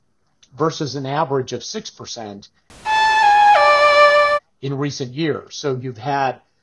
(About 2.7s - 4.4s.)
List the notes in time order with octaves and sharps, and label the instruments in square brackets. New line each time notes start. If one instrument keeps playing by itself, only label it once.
[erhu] A5
G#5
D5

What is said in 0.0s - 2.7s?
versus an average of 6%